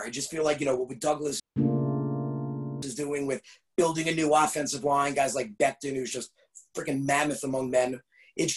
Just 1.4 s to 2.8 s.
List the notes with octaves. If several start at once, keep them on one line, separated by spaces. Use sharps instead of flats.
C#3 A3 A#3 D4 F4